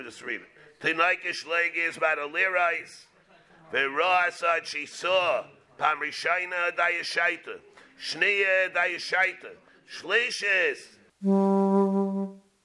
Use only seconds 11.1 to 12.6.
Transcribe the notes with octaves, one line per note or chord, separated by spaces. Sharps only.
G3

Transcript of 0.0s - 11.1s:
just read it. Tinaikish legi is about. Ve'ro'asad she saw Pamrishaina dayashaita, Shniya dayashaita, Shlishes